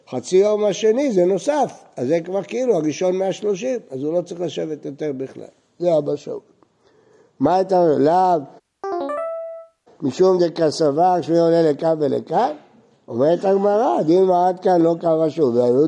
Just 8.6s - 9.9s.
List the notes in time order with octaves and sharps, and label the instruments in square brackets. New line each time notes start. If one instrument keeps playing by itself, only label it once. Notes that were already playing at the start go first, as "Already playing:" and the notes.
[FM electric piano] G4
F4
C#4
D5
E5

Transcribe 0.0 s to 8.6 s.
חצי יום השני זה נוסף, אז זה כבר כאילו הראשון מהשלושים, אז הוא לא צריך לשבת יותר בכלל. זה אבא שאול. מה אתה אומר? לאו